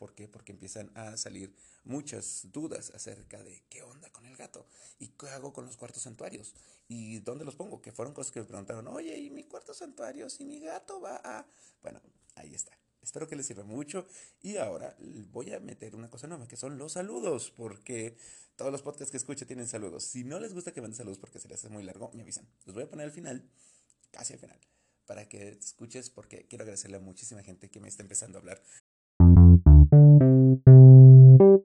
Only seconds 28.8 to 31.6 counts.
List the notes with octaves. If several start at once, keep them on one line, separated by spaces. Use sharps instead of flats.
F2
F2
D2
D3
C3
C3
G3